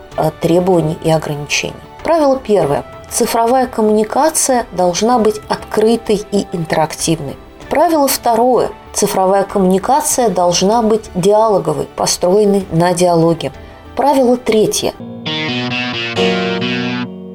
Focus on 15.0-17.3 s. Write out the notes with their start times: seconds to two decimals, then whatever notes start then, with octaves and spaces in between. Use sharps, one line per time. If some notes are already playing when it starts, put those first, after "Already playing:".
Already playing: A#1 G#2
15.26 D#3
15.48 B2
15.71 B2
15.94 A#2
16.16 F#2 A#2 D#3 A#3 F4 A#4
16.61 B2